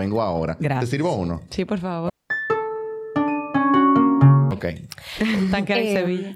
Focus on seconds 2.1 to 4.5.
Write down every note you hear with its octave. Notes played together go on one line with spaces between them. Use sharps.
A6
A4
D4
D#7
C#4
F#4
A#3
C#3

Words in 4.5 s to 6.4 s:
Ok. Tanque de Eh, Sevilla.